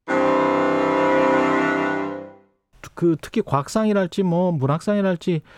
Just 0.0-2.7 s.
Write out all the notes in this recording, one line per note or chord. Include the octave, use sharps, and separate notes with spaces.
G2 D#3 E3 C4